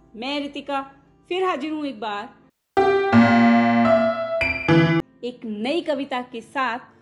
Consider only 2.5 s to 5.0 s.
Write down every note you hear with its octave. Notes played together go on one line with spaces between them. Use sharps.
G4
A#2
E5
D7
E3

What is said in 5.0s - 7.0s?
एक नई कविता के साथ